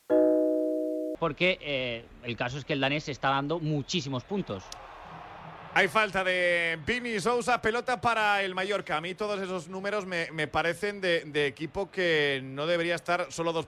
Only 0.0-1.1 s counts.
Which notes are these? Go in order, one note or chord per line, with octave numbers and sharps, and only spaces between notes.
D#4 F#4 B4 D#5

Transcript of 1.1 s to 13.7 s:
porque eh, el caso es que el danés está dando muchísimos puntos. Hay falta de Vini Sousa, pelota para el Mallorca. A mí todos esos números me, parecen de, equipo que no debería estar solo dos